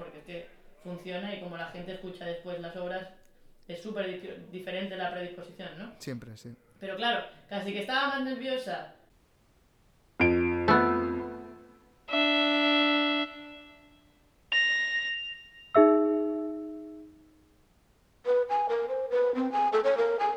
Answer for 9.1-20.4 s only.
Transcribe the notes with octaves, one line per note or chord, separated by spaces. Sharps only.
F2 D7
A3 B3
D4 E5
A#6 F7
D#4 G#4 E5 E6
B4
G#5
A#4
C5
B4
C4
G#5
A4
C#5
A#4
G#5